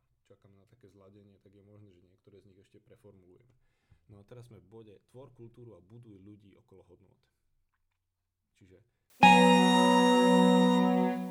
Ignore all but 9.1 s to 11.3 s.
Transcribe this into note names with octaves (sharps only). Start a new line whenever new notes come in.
F#3 B3 G#5 A#5